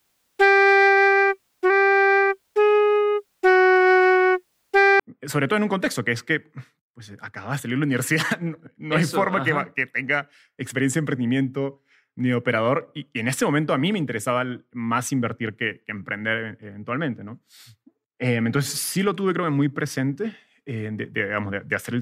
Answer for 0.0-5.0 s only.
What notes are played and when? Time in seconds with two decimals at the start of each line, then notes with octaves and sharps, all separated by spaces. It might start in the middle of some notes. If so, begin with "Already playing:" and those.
0.39 G4
1.63 F#4
1.70 G4
2.56 G#4
3.43 F#4
4.74 G4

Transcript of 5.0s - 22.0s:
sobre todo en un contexto que es que pues acabas de salir de la universidad, no, hay forma que, que, tenga experiencia en emprendimiento ni operador. Y, en este momento a mí me interesaba más invertir que, emprender eventualmente, ¿no? Em, entonces sí lo tuve creo que muy presente, eh, de, digamos, de, hacer el